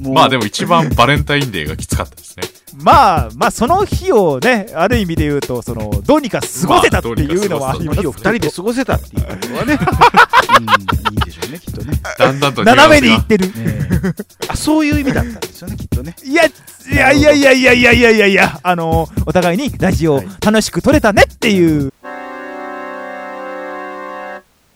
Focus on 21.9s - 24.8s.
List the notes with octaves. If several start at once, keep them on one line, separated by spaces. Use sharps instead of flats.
G3 C4 D4 F#4 C5 C#5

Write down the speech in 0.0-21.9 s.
まあでも一番バレンタインデーがきつかったですね。まあ、まあ、その日をね、ある意味で言うと、その、どうにか過ごせたっていうのはあります日を二人で過ごせたっていうことはね、うん、いいでしょうね、きっとね。だんだんと斜めにニュアンス行ってる。ね えあそういう意味だったんですよね、きっとね。いや、いやいやいやいやいやいやいやいや、あのーお互いにラジオはい楽しく撮れたねっていう。